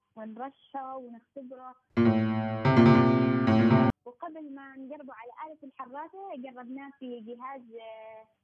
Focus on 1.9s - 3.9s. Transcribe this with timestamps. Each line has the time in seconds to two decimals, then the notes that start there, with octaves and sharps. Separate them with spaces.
1.97 A#2
2.05 A2
2.65 C3
2.76 A#2
2.86 C3
2.94 A#2
3.47 A2
3.59 A#2
3.70 C3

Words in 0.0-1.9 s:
ونرشه ونختبره.